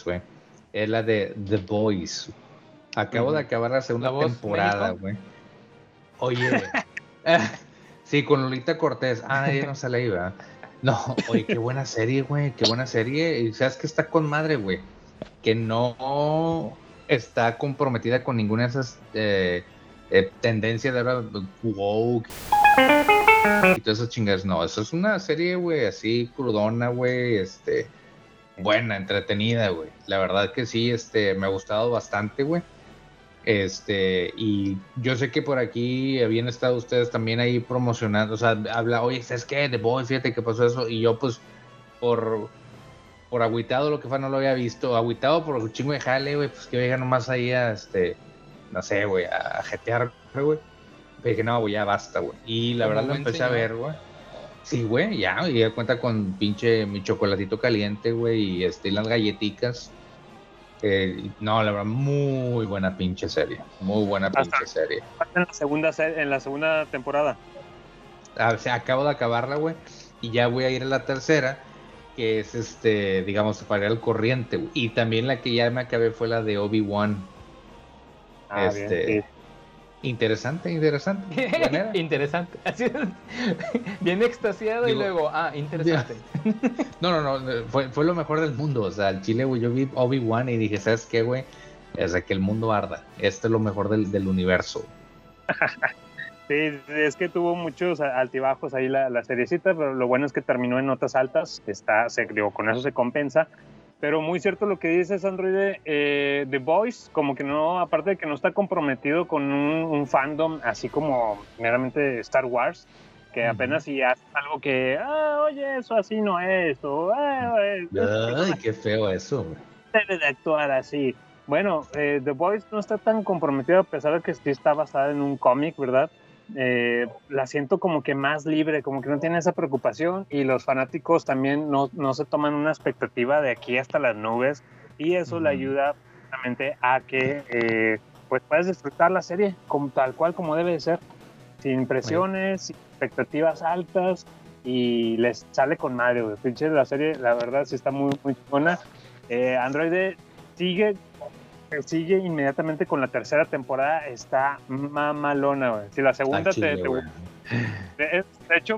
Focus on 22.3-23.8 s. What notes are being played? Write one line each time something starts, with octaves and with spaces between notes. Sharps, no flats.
G#5
G#5
C4
D4
G#4
A4
G#3
F#3